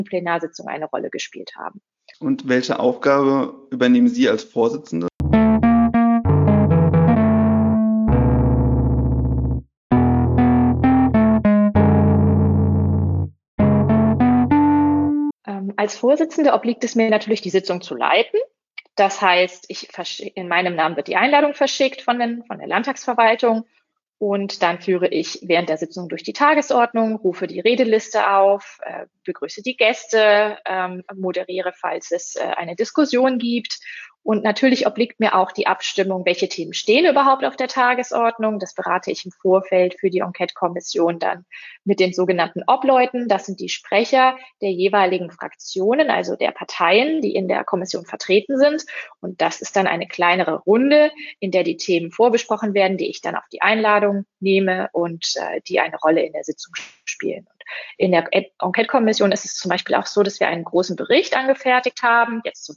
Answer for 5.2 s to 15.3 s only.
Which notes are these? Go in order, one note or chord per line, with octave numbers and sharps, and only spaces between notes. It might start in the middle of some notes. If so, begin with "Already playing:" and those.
Already playing: D#2 C#3
A3
A#3
A#3
F#2 D3
G#3
E3
E3
A#3
A3
C#2 B2
E2 B2 B3
B3
C4
A3
G#3
F#2 D3 G#3
F#2 C#3 G#3
A3
B3
D4